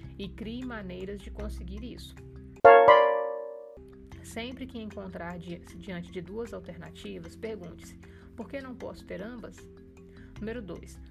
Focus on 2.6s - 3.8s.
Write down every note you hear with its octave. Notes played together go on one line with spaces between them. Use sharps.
A#4 C#5 F5 A5
D5 B5 C6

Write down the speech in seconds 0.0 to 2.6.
e crie maneiras de conseguir isso.